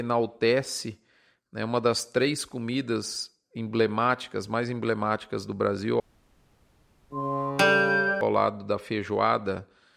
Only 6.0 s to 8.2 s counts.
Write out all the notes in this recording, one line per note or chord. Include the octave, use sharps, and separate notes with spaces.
C#3 C6
G3 A4 G6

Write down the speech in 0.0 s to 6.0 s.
enaltece né, uma das três comidas emblemáticas, mais emblemáticas do Brasil,